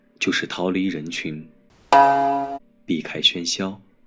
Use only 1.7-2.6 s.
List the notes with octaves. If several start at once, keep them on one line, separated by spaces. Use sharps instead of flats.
C#3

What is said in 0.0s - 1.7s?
就是逃离人群，